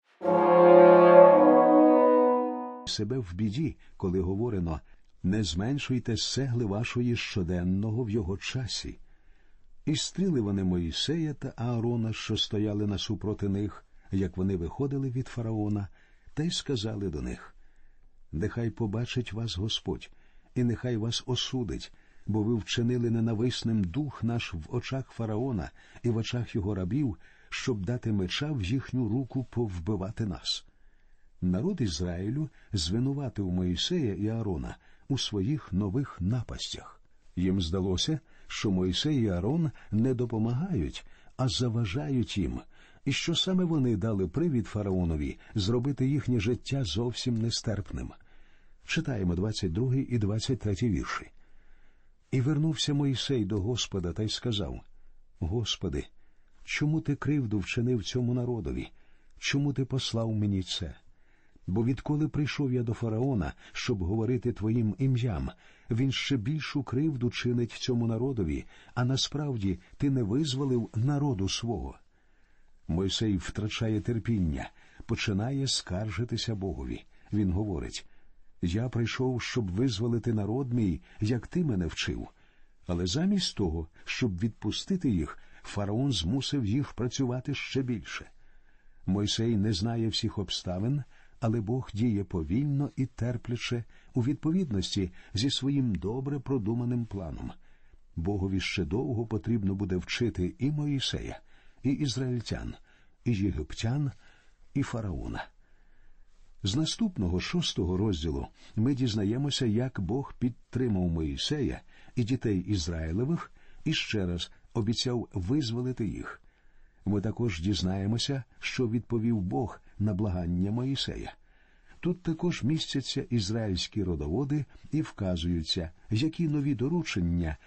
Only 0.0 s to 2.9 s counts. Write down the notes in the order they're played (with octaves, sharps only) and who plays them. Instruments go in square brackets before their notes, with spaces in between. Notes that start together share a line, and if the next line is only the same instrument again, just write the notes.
[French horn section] G#2 F3 [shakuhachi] C#5
[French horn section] B3 D#4